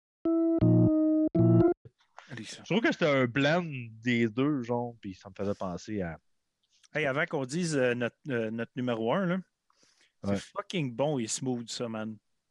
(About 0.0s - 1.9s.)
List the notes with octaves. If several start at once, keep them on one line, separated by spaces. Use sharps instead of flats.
E4
A#2 F3 D#4
A#2 F3 E4
F4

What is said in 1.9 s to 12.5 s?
Je trouve que c'était un blend des deux, genre, puis ça me faisait penser à. Hey, avant qu'on dise euh, notre, euh, notre numéro 1, là, Ouais. c'est fucking bon et smooth, ça, man.